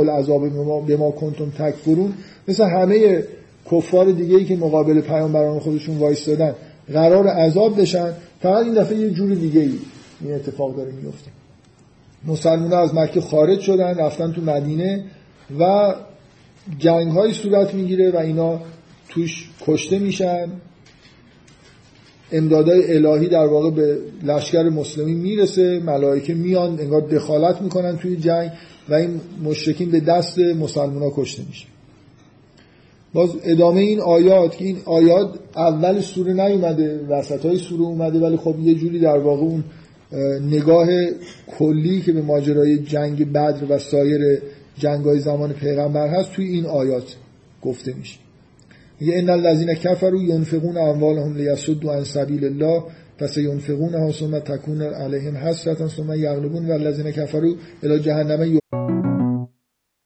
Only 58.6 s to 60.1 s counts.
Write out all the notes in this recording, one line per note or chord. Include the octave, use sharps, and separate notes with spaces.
B2 C#5
F#3 E4
B2 C#4
B2 B3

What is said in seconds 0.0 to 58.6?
العذاب به ما کنتم تکفرون. مثل همه کفار دیگه ای که مقابل پیامبران خودشون دادن قرار عذاب بشن. فقط این دفعه یه جور دیگه ای این اتفاق داره میفته مسلمان از مکه خارج شدن رفتن تو مدینه و جنگ های صورت می‌گیره و اینا توش کشته میشن. امدادای الهی در واقع به لشکر مسلمین می‌رسه ملائکه میان انگار دخالت می‌کنن توی جنگ و این مشرکین به دست مسلمان ها کشته میشه باز ادامه این آیات که این آیات اول سوره نیومده وسط های سوره اومده ولی خب یه جوری در واقع اون نگاه کلی که به ماجرای جنگ بدر و سایر جنگ های زمان پیغمبر هست توی این آیات گفته میشه. میگه ان الذين كفروا ينفقون اموالهم ليصدوا عن سبيل الله فسينفقونها ثم تكون عليهم حسرة ثم يغلبون والذين كفروا الى جهنم